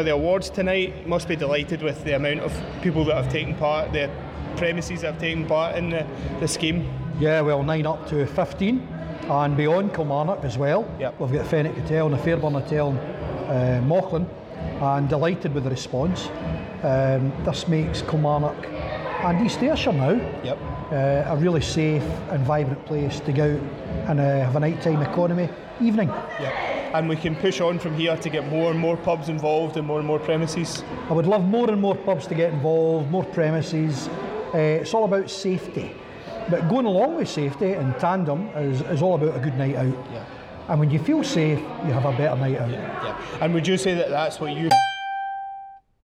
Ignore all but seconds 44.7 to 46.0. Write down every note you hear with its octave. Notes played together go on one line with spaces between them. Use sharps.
G5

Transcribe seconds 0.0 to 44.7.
of the awards tonight. Must be delighted with the amount of people that have taken part, the premises that have taken part in the, the scheme. Yeah, well, nine up to 15 and beyond Kilmarnock as well. Yep. We've got Fenwick Hotel and the Fairburn Hotel in uh, Mauchline and delighted with the response. Um, this makes Kilmarnock and East Ayrshire now Yep. uh, a really safe and vibrant place to go out and uh, have a nighttime economy evening. Yep. And we can push on from here to get more and more pubs involved and more and more premises. I would love more and more pubs to get involved, more premises. Uh, it's all about safety. But going along with safety in tandem is, is all about a good night out. Yeah. And when you feel safe, you have a better night out. Yeah. And would you say that that's what you